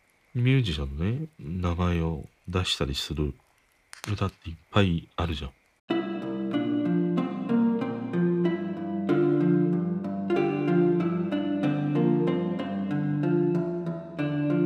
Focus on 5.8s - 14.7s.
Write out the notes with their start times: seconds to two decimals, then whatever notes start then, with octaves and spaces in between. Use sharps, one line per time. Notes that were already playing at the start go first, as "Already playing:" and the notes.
5.90 C2 E4
6.22 C2
6.53 A#2 D4
6.85 F3
7.17 C2 C4
7.49 C2 A#3
7.81 A#2 C4
8.13 F3
8.44 G2 E4
8.77 G2
9.09 D3 F4
9.41 F3
9.73 G2
10.04 G2
10.30 F4
10.36 D3 G4
10.68 F3 F4
11.00 G2 E4
11.31 G2 D4
11.63 D3 C4
11.95 F3 A#3
12.27 G2 C4
12.59 G2 C4
12.91 D3
13.23 F3
13.55 E2
13.86 E2
14.19 D3 D4
14.50 F3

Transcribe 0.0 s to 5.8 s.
ミュージシャンのね、名前を出したりする歌っていっぱいあるじゃん。